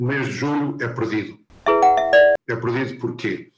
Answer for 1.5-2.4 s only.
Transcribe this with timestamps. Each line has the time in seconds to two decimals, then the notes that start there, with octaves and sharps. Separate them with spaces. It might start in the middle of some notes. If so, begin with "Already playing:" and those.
1.66 E4 G#4 B4 E5
1.82 F#5
1.97 E5
2.13 D5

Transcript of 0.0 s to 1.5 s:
O mês de julho é perdido.